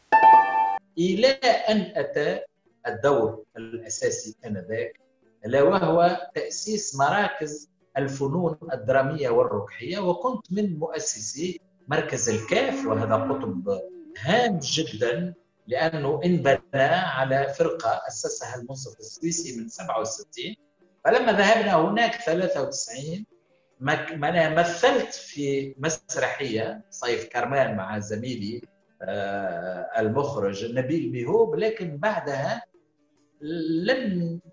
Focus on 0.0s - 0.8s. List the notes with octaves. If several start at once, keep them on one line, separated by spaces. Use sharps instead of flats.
A5
G5
D6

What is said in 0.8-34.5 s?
إلى أن أتى الدور الأساسي انذاك الا وهو تأسيس مراكز الفنون الدرامية والركحيه وكنت من مؤسسي مركز الكاف وهذا قطب هام جدا لأنه انبنى على فرقة أسسها المنصف السويسي من 67 فلما ذهبنا هناك 93 أنا مثلت في مسرحية صيف كرمان مع زميلي آه، المخرج نبيل ميهوب لكن بعدها لم